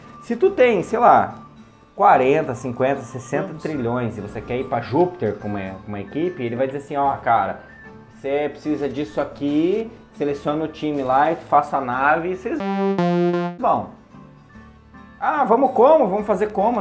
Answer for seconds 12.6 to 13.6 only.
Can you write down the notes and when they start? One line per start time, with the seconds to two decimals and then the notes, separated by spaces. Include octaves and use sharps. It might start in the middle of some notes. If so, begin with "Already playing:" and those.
Already playing: G3
12.98 F3
13.33 F3